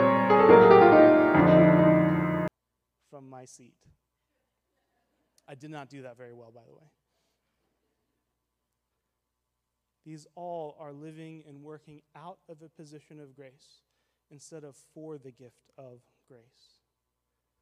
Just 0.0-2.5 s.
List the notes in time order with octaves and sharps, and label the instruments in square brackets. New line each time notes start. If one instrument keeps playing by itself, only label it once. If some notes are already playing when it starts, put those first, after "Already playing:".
Already playing: [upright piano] A#2 G3 C4 [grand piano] C5 C#5
[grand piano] G#4
A4
[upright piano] A2 F#3 A#3 [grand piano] A#4
[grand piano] G#4
G4
F4
D#4
[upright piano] F2 D3 F3 [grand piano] D4
[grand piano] D#4
E4
D4
D#4